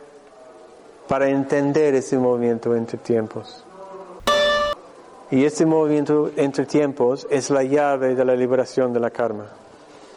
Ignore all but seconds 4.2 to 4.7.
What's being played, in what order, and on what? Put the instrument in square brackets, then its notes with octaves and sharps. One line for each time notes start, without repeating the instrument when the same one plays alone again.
[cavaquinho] D5